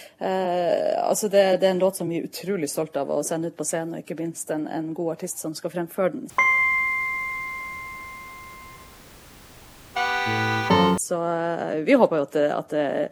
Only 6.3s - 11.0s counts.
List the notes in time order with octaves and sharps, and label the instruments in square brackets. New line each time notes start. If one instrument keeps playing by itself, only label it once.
[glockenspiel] C6 C7
[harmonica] B3 G4 [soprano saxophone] F#5
[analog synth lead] A2
[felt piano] F#2 [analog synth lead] F3 [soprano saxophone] A4 [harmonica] A#4 C6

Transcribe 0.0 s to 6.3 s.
eh, altså det, det, er en låt som vi er utrolig stolt av å sende ut på scenen, og ikke minst en, en god artist som skal fremføre den.